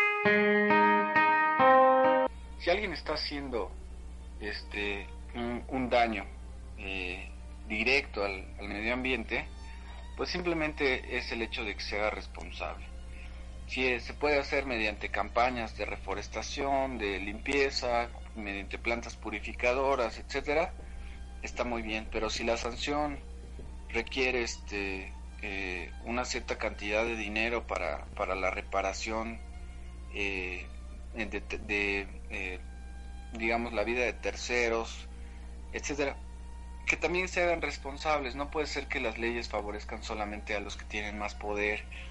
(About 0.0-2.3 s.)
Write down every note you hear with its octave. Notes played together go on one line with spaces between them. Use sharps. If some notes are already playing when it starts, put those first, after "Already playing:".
Already playing: G#4
G#3
D#4
D#4
C4
D#4